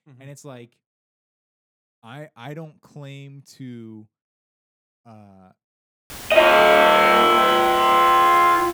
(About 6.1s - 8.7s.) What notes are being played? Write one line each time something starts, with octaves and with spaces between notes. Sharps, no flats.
F4 D#5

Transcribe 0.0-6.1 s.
Mhm. And it's like I I don't claim to uh